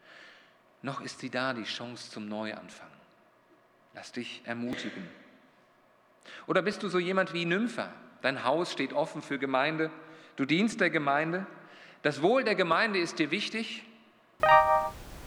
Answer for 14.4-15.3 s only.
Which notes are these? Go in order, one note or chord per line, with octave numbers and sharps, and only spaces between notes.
D#5 G5 A#5 D6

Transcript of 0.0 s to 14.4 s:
Noch ist sie da, die Chance zum Neuanfang. Lass dich ermutigen. Oder bist du so jemand wie Nympha? Dein Haus steht offen für Gemeinde. Du dienst der Gemeinde. Das Wohl der Gemeinde ist dir wichtig